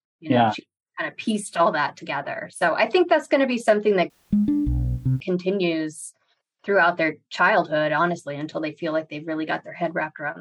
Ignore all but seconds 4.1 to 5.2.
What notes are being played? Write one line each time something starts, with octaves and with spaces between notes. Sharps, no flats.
G#3
D4
B1
C3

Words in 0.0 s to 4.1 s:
you know yeah. she kind of pieced all that together so i think that's going to be something that